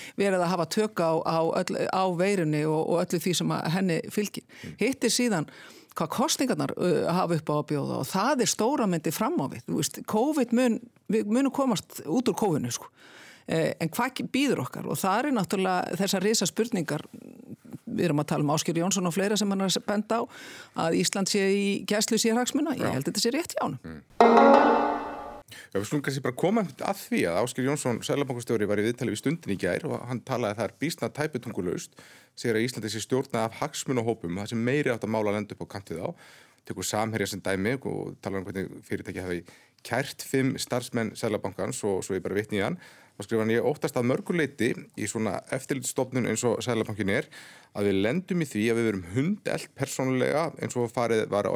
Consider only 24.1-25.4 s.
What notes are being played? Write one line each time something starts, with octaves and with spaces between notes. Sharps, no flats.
A#3
C#4
D4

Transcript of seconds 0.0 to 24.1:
verið að hafa tök á, á, öll, á veirunni og, og öllu því sem henni fylgir. Hitt er síðan hvað kostningarnar uh, hafa upp á að bjóða og það er stóra myndi fram á við, veist, COVID mun, við munum komast út úr COVID-nu sko. Eh, en hvað býður okkar? Og það er náttúrulega þessar reysa spurningar við erum að tala um Áskjör Jónsson og fleira sem hann er að benda á að Ísland sé í gæslu sérhagsmuna, ég held þetta sé rétt hjá hann mm.